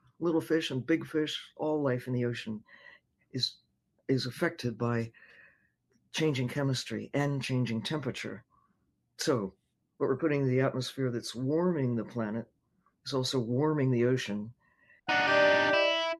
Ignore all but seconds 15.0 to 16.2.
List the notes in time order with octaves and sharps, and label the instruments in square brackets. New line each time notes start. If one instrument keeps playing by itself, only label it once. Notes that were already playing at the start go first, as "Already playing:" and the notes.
[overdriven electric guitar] D4 D#4 [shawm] F#5 [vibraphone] D6
[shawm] G4 [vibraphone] D5 D#5
[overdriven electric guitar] E4